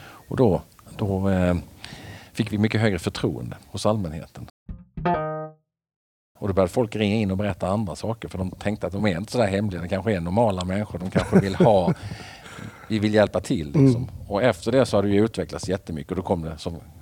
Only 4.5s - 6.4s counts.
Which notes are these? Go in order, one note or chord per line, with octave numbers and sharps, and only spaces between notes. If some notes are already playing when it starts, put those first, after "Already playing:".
F3
D#3
F3
D#3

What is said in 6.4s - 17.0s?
Och då började folk ringa in och berätta andra saker för de tänkte att de är inte så där hemliga. De kanske är normala människor. De kanske vill ha vi vill hjälpa till. Liksom. Och efter det så har det ju utvecklats jättemycket och då kom det som